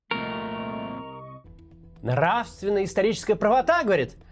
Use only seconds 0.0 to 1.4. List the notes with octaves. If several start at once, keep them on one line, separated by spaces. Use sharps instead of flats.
C2 F2 A#2 A3 A#4 D#5 C#6